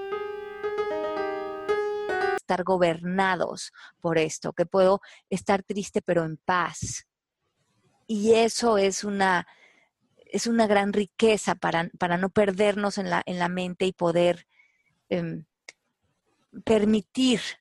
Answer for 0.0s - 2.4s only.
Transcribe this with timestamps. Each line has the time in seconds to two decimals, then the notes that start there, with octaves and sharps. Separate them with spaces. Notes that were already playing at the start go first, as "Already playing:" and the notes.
Already playing: G4
0.12 G#4
0.63 G#4
0.78 G#4
0.90 D#4
1.04 D#4
1.17 G4
1.69 G#4
2.09 F#4
2.21 G4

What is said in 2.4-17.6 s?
estar gobernados por esto, que puedo estar triste pero en paz. Y eso es una es una gran riqueza para, para no perdernos en la, en la mente y poder em, permitir